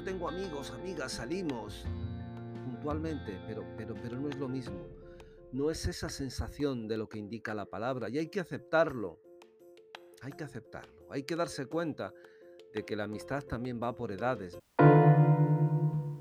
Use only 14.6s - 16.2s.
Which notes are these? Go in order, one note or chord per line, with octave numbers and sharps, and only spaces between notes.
D3 D#3 F4 B4 A#5